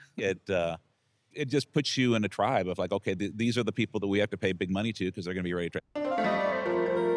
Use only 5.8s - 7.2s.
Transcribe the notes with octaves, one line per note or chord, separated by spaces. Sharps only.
D4
C4
F5
A3
G3 D#5
D5
C5
F3 A#4
F3
A#4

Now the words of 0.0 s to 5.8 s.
It uh, it just puts you in a tribe of like, okay, th- these are the people that we have to pay big money to because they're going to be ready to